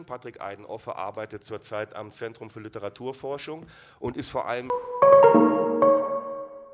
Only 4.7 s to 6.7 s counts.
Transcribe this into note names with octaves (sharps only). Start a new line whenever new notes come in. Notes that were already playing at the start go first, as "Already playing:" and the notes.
Already playing: B4 B5
C#5 C#6
C#5 C#6
A#4 A#5
A#3 D#4 G#4
C#5 C#6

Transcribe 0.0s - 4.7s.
Patrick Eidenoffe arbeitet zurzeit am Zentrum für Literaturforschung und ist vor allem